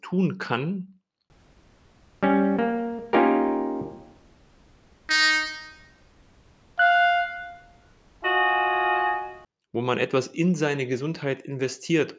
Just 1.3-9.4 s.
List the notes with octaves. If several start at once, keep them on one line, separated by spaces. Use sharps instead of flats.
G3 C#4
A#3
A#3 C#4 D#4 F4 G4 A#4
D#4
F5 F#6
F4 F#4 D#5 G#5